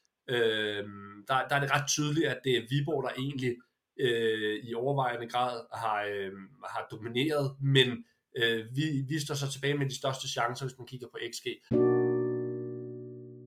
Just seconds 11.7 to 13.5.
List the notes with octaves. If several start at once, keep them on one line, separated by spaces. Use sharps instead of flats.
B2 A#3 D4 D#4 F#4 D5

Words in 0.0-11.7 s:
Øh, der, der er det ret tydeligt, at det er Viborg, der egentlig øh, i overvejende grad har, øh, har domineret, men øh, vi, vi står så tilbage med de største chancer, hvis man kigger på XG.